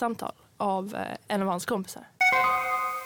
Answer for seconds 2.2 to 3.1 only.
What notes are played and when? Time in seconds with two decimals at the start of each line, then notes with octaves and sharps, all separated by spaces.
2.21 F#5
2.32 C5
2.44 D#6